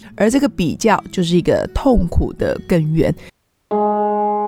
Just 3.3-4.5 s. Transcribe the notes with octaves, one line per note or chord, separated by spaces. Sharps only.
G#3